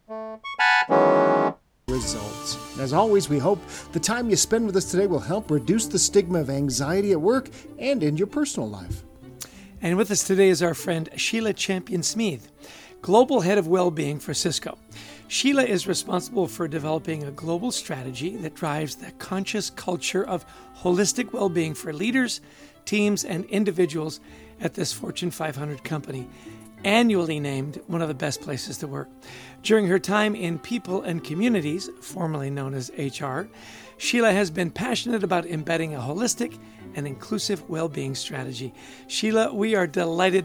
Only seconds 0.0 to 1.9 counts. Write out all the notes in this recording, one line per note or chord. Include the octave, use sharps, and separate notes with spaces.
A3
C#6
F#5 G#5 A5 B5 F6
D#3 E3 F#3 G#3 B3 C#4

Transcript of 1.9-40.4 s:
results. As always, we hope the time you spend with us today will help reduce the stigma of anxiety at work and in your personal life. And with us today is our friend Sheila Champion Smeeth, Global Head of Wellbeing for Cisco. Sheila is responsible for developing a global strategy that drives the conscious culture of holistic well being for leaders, teams, and individuals at this Fortune 500 company, annually named one of the best places to work. During her time in People and Communities, formerly known as HR, Sheila has been passionate about embedding a holistic and inclusive well being strategy. Sheila, we are delighted